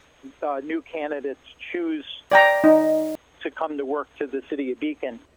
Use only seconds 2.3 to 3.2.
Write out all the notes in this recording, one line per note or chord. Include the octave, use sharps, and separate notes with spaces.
D5 G5 A#5
D#4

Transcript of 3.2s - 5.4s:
to come to work to the city of Beacon.